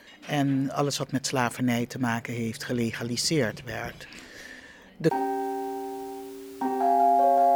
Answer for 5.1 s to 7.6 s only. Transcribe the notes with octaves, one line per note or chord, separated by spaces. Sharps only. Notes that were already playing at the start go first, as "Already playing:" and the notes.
C#4 G4 G5 A#5
C4 G4 G5 A#5
F5 G#5
F5 G#5
C#5 F5
F5 G#5